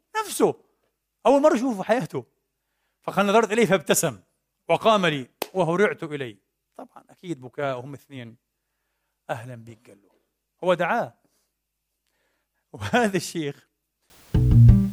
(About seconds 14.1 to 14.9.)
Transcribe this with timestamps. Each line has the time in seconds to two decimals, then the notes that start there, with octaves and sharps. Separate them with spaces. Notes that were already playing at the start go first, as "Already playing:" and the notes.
14.34 B1
14.51 A#2
14.69 G3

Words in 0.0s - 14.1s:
نفسه. أول مرة أشوفه في حياته. فقال نظرت إليه فابتسم وقام لي وهرعت إليه طبعا أكيد بكاء هم اثنين. أهلا بك قال له هو دعاه. وهذا الشيخ